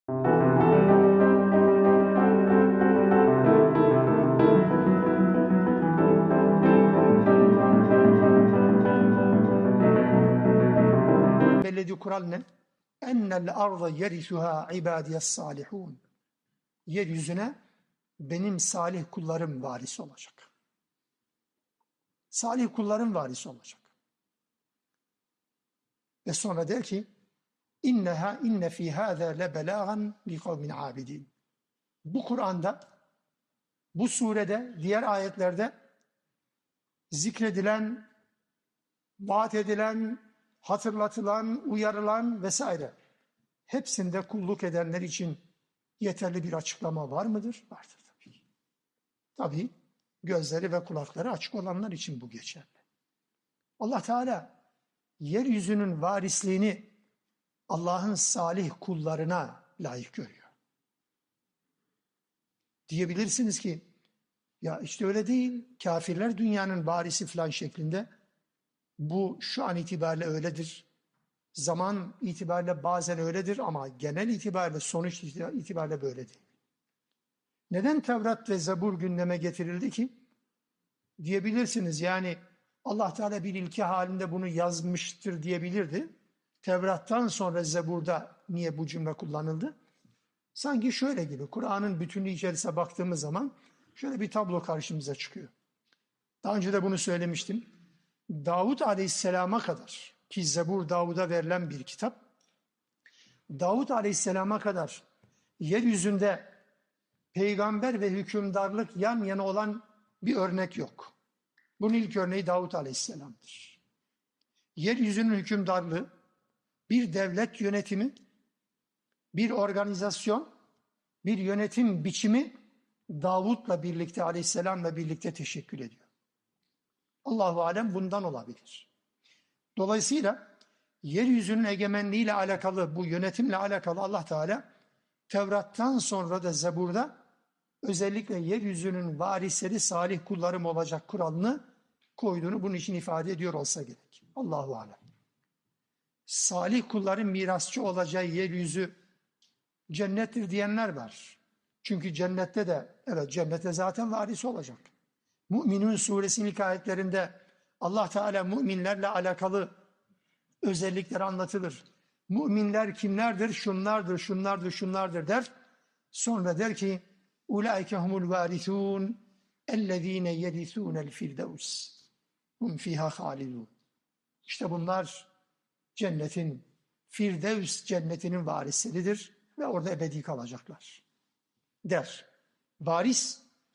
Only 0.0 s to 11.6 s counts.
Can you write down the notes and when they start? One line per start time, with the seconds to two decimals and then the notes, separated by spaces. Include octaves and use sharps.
0.08 C3
0.24 E3 B3 F#4 A4
0.40 C3
0.56 E3 B3 F#4 A4
0.72 G3
0.88 C4 D#4 G4
1.04 G3
1.20 C4 D#4 G4
1.36 G3
1.52 C4 D#4 G4
1.68 G3
1.84 C4 D#4 G4
2.00 G3
2.16 C4 F#4 A4
2.32 G3
2.47 C4 F#4 A4
2.64 G3
2.79 C4 F#4 A4
2.96 G3
3.11 C4 F#4 A4
3.27 C3
3.44 D#3 A3 E4 A4
3.59 C3
3.75 D#3 A3 E4 A4
3.91 C3
4.07 D#3 A3 E4 A4
4.23 C3
4.39 D#3 A3 E4 A4
4.55 F#3
4.71 B3 E4
4.86 F#3
5.02 B3 E4
5.18 F#3
5.34 B3 E4
5.50 F#3
5.66 B3 E4
5.82 E3
5.98 G3 C4 E4 A4
6.14 E3
6.30 G3 C4 E4 A4
6.46 E3
6.62 G3 C4 E4 A4
6.77 E3
6.93 G3 C4 E4 A4
7.10 A2
7.26 G3 C4 D#4 G4
7.41 A2
7.57 G3 C4 D#4 G4
7.73 A2
7.89 G3 C4 D#4 G4
8.05 A2
8.21 G3 C4 D#4 G4
8.37 A2
8.53 G3 B3
8.69 A2
8.85 G3 B3
9.01 A2
9.17 G3 B3
9.33 A2
9.48 G3 B3
9.65 B2
9.80 F#3 A3 D#4
9.96 B2
10.12 F#3 A3 D#4
10.28 B2
10.45 F#3 A3 D#4
10.60 B2
10.76 F#3 A3 D#4
10.93 C3
11.08 D#3 G3 C4 E4
11.24 C3
11.40 D#3 G3 C4 E4